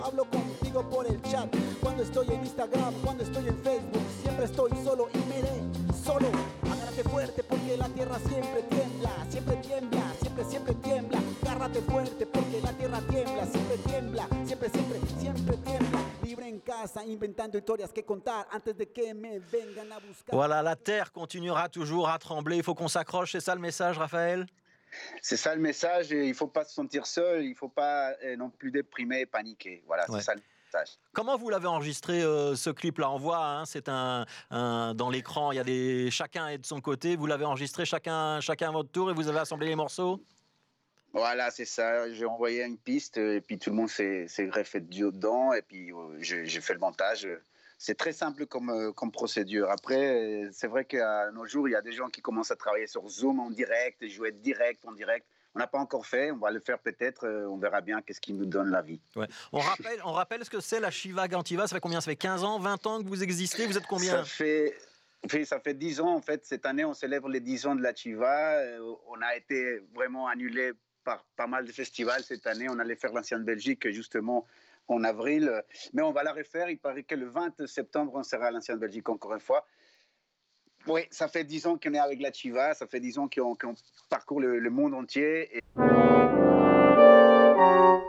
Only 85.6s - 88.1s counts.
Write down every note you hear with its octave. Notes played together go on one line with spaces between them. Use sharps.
D#2 A#2 C#3 B3
C#2 F#2 F3 C4 D4
A#3 C#4 G4 A4 C5 D5
F#3 C#4 F#4 G4 C#5 A#5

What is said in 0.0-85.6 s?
hablo contigo por el chat, cuando estoy en Instagram, cuando estoy en Facebook, siempre estoy solo y miré solo fuerte porque la tierra siempre tiembla, Agárrate fuerte porque la tierra tiembla, siempre tiembla, siempre, siempre, siempre tiembla. Libre en casa, inventando historias que contar antes de que me vengan a buscar. Voilà, la terre continuera toujours à trembler. Il faut qu'on s'accroche. C'est ça le message, Raphaël? C'est ça le message, il ne faut pas se sentir seul, il ne faut pas euh, non plus déprimer, paniquer. Voilà, c'est ça le Comment vous l'avez enregistré euh, ce clip-là? On voit, hein, c'est un, dans l'écran, il y a des chacun est de son côté. Vous l'avez enregistré chacun, chacun à votre tour et vous avez assemblé les morceaux? Voilà, c'est ça. J'ai envoyé une piste et puis tout le monde s'est greffé dedans et puis euh, j'ai fait le montage. C'est très simple comme, euh, comme procédure. Après, c'est vrai qu'à nos jours, il y a des gens qui commencent à travailler sur Zoom en direct, jouer direct en direct. On n'a pas encore fait, on va le faire peut-être, euh, on verra bien qu'est-ce qui nous donne la vie. On, rappelle, on rappelle ce que c'est la Shiva Gantiva, ça fait combien? Ça fait 15 ans, 20 ans que vous existez? Vous êtes combien? Ça fait... ça fait 10 ans en fait. Cette année, on célèbre les 10 ans de la Shiva. On a été vraiment annulé par pas mal de festivals cette année. On allait faire l'ancienne Belgique justement en avril. Mais on va la refaire. Il paraît que le 20 septembre, on sera à l'ancienne Belgique encore une fois. Oui, ça fait dix ans qu'on est avec la Chiva, ça fait dix ans qu'on parcourt le, monde entier